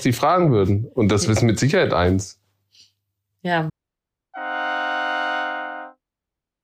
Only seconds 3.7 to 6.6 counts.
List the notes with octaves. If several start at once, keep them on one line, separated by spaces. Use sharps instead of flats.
C4 D#4 F5 F#5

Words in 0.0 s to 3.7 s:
die fragen würden. Und das Ja. ist mit Sicherheit eins. Ja,